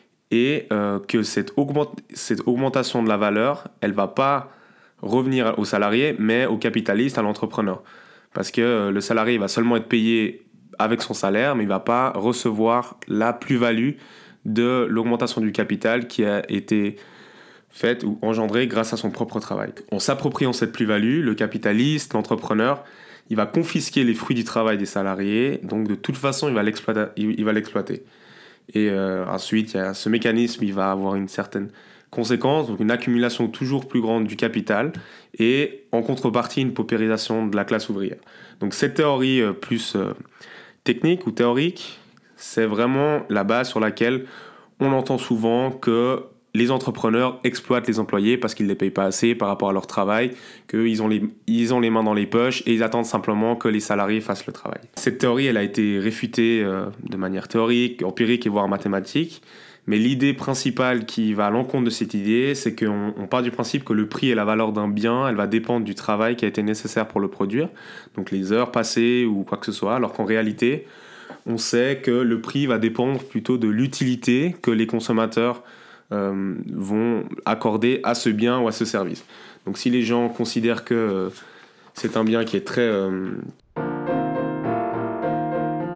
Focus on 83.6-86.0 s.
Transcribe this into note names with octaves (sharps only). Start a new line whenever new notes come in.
D3 F3 A#3
C3 D#3 A#3 F4 C5
C3 D#3 A#3 F4 C5
A2 G3 A#3 F4 A4
A2 G3 A#3 F4 A4
D#3 A#3 F4 C5
D#3 A#3 F4 C5
F3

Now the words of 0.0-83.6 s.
et que cette, cette augmentation de la valeur, elle va pas revenir au salarié, mais au capitaliste, à l'entrepreneur. Parce que le salarié va seulement être payé avec son salaire, mais il ne va pas recevoir la plus-value de l'augmentation du capital qui a été faite ou engendrée grâce à son propre travail. En s'appropriant cette plus-value, le capitaliste, l'entrepreneur, il va confisquer les fruits du travail des salariés, donc de toute façon, il va l'exploiter. Et euh, ensuite, il y a ce mécanisme, il va avoir une certaine conséquence, donc une accumulation toujours plus grande du capital, et en contrepartie, une paupérisation de la classe ouvrière. Donc cette théorie euh, plus euh, technique ou théorique, c'est vraiment la base sur laquelle on entend souvent que les entrepreneurs exploitent les employés parce qu'ils ne les payent pas assez par rapport à leur travail, qu'ils ont les, ont les mains dans les poches et ils attendent simplement que les salariés fassent le travail. Cette théorie, elle a été réfutée euh, de manière théorique, empirique et voire mathématique. Mais l'idée principale qui va à l'encontre de cette idée, c'est qu'on on part du principe que le prix et la valeur d'un bien, elle va dépendre du travail qui a été nécessaire pour le produire, donc les heures passées ou quoi que ce soit, alors qu'en réalité, on sait que le prix va dépendre plutôt de l'utilité que les consommateurs euh, vont accorder à ce bien ou à ce service. Donc si les gens considèrent que euh, c'est un bien qui est très, euh,